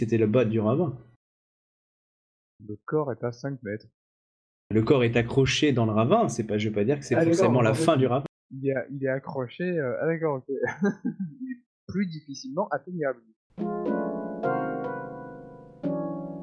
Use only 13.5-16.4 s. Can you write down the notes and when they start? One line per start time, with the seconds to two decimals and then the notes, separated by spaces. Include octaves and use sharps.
13.58 F3 G#3 F4
13.86 F#3 A3 C#4 D4 F4 B4
14.43 C3 D#3 F#4 A#4 C5 F5
14.84 B4
15.83 E3 F#3 C#4 D4